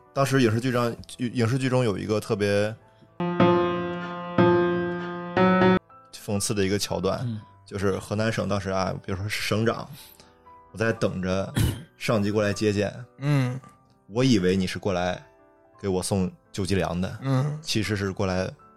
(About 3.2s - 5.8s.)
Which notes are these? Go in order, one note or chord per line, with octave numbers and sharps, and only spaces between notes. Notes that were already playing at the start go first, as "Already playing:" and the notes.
Already playing: F3
F3
F3
F#3
F#3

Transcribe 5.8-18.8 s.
讽刺的一个桥段，嗯。就是河南省当时啊，比如说省长，我在等着上级过来接见，嗯。我以为你是过来给我送救济粮的，嗯，其实是过来